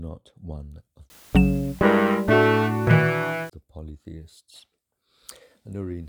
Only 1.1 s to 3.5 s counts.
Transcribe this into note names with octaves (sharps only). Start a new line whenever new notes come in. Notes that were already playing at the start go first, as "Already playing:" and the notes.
A#1 C#3 F#3 E7
G2 G3 G#3 E4 A#4
A2 A3 D4 F#4
A#2 D#3 E3